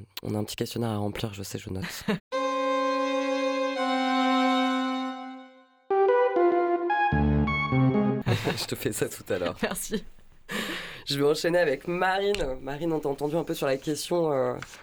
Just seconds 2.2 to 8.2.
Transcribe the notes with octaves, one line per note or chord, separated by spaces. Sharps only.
C#4 C5
C4 F#5
G4
B4
F4
F4
G#5
D2
C#6
C3
G#3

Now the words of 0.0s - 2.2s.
a un petit questionnaire à remplir, je sais, je note.